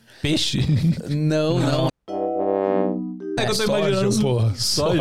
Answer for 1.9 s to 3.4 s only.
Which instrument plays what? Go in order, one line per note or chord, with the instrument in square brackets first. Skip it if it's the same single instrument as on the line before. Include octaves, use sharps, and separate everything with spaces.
[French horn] G2 [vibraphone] E4 B4 D#5 F#5
[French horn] G2
[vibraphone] F#3 B3 D#4
D#4 G4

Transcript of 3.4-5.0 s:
é que eu tô soja, imaginando. porra. Soja.